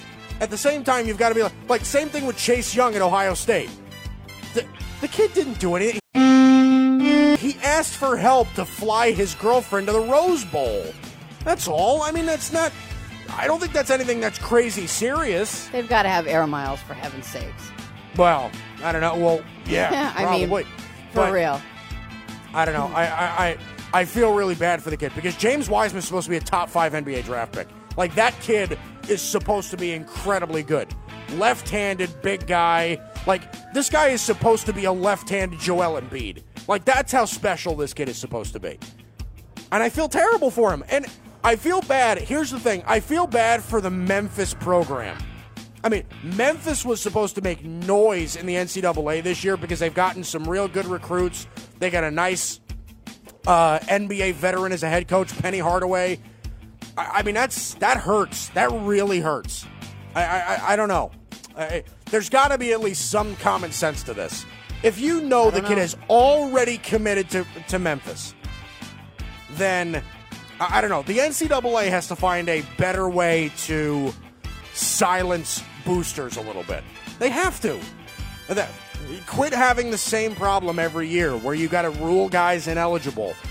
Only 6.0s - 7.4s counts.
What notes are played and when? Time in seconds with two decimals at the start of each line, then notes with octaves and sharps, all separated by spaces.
6.16 C4
7.02 D4